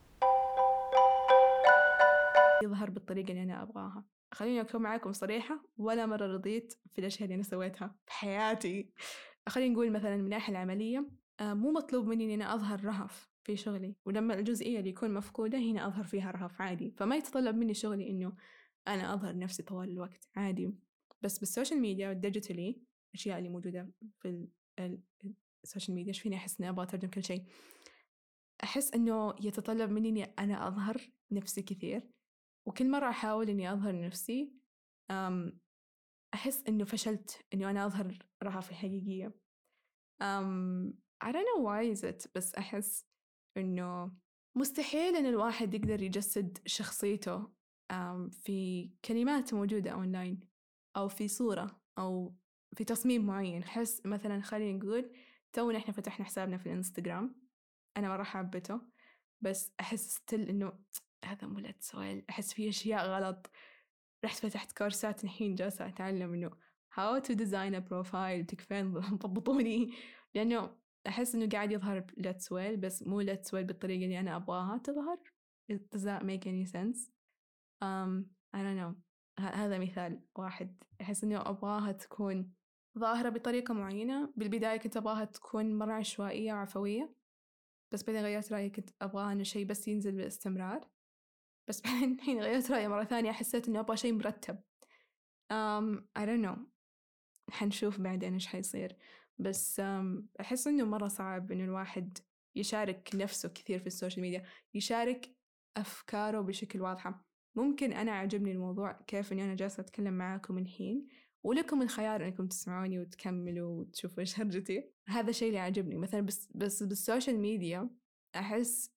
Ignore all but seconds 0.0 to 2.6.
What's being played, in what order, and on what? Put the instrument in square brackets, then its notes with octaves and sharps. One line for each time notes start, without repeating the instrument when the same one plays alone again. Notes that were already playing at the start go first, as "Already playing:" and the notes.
[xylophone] C5 G5 B5
C5 G5 B5
C5 G5 B5
C5 G5 B5
D5 F#5 B5 F#6
D5 F#5 B5 F#6
D5 F#5 B5 F#6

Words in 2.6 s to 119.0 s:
يظهر بالطريقة اللي أنا أبغاها. خليني أكون معاكم صريحة ولا مرة رضيت في الأشياء اللي أنا سويتها في حياتي. خلينا نقول مثلا من الناحية العملية آه، مو مطلوب مني إني أنا أظهر رهف في شغلي ولما الجزئية اللي يكون مفقودة هنا أظهر فيها رهف عادي. فما يتطلب مني شغلي إنه أنا أظهر نفسي طوال الوقت عادي. بس بالسوشيال ميديا وال digital الأشياء اللي موجودة في السوشيال ميديا إيش فيني أحس إني أبغى أترجم كل شيء؟ أحس إنه يتطلب مني إني أنا أظهر نفسي كثير. وكل مرة أحاول إني أظهر نفسي أحس إنه فشلت إنه أنا أظهر رهف الحقيقية. I don't know why is it بس أحس إنه مستحيل إن الواحد يقدر يجسد شخصيته في كلمات موجودة أونلاين أو في صورة أو في تصميم معين. أحس مثلا خلينا نقول تونا إحنا فتحنا حسابنا في الإنستغرام أنا مرة حابته بس أحس still إنه هذا مو so well أحس في أشياء غلط. رحت فتحت كورسات الحين جالسة أتعلم إنه how to design a profile تكفين ضبطوني. لأنه أحس إنه قاعد يظهر let's well بس مو let's well بالطريقة اللي أنا أبغاها تظهر. Does that make any sense. um, I don't know. هذا مثال واحد. أحس إنه أبغاها تكون ظاهرة بطريقة معينة. بالبداية كنت أبغاها تكون مرة عشوائية وعفوية بس بعدين غيرت رأيي كنت أبغاها إنه شيء بس ينزل باستمرار. بس بعدين الحين غيرت رأيي مرة ثانية حسيت إنه أبغى شيء مرتب. um, I don't know. حنشوف بعدين إيش حيصير. بس أحس إنه مرة صعب إنه الواحد يشارك نفسه كثير في السوشيال ميديا يشارك أفكاره بشكل واضحة. ممكن أنا عجبني الموضوع كيف إني أنا جالسة أتكلم معاكم الحين ولكم الخيار إنكم تسمعوني وتكملوا وتشوفوا إيش هرجتي هذا الشيء اللي عجبني مثلا بس بس بالسوشيال ميديا أحس